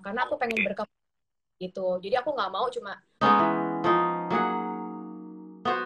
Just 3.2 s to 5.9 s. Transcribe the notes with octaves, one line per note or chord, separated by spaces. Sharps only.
G#3 B3 C#4 D#4
E3
F3 C#4 D#4
F#3 A#3 G#4 F#5
B3 F#4 C5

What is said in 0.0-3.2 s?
Karena aku pengen berkembang gitu. Jadi aku nggak mau cuma